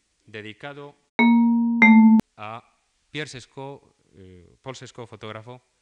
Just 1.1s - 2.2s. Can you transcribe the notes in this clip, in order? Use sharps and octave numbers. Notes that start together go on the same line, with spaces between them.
A#3
A3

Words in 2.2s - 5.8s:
a Pierre Sescot, eh, Paul Sescot, fotógrafo,